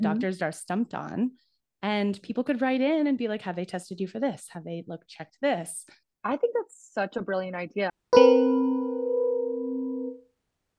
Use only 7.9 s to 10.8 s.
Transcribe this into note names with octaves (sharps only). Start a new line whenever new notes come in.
C4 A#4 B4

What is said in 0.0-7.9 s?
doctors are stumped on. And people could write in and be like, have they tested you for this? Have they look checked this? I think that's such a brilliant idea.